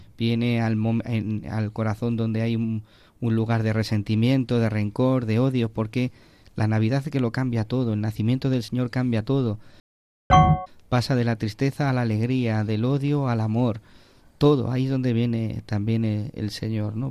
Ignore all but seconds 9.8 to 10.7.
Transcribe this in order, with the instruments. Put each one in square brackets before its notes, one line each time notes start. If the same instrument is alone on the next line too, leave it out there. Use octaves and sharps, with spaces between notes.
[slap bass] G1 D#2 E3 [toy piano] C#5 F#5 C#6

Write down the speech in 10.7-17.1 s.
pasa de la tristeza a la alegría, del odio al amor, todo, ahí es donde viene también eh, el Señor, ¿no?